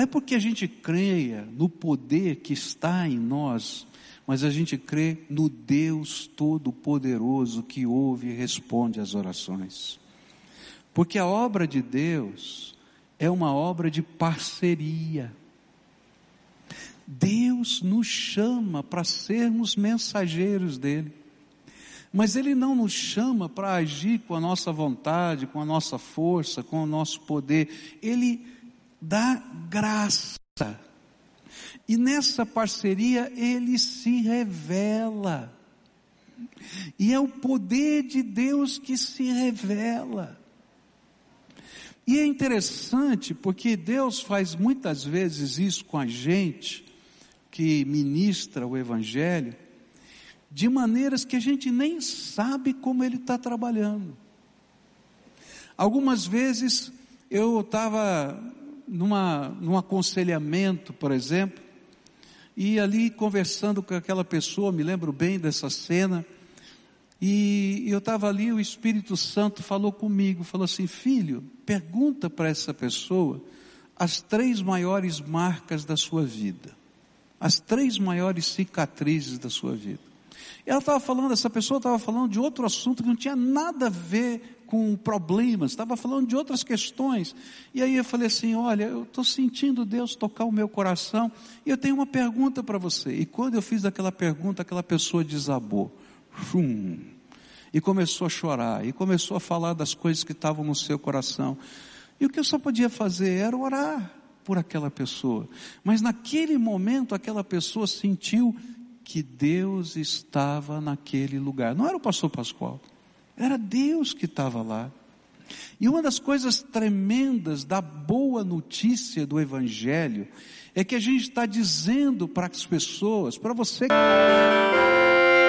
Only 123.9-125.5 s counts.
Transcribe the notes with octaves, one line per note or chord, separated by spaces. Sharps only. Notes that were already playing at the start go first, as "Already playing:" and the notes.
Already playing: A2 A3 D4
G3
G3
G3
A2 C4 F4